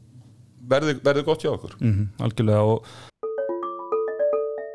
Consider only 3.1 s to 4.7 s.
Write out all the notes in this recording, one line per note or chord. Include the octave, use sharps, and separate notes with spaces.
A4
C#5
F4
D6
B5
A4
D#5
D5
A4
E5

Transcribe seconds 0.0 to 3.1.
verði, verði gott hjá okkur. Mm -hmm, Algjörlega og,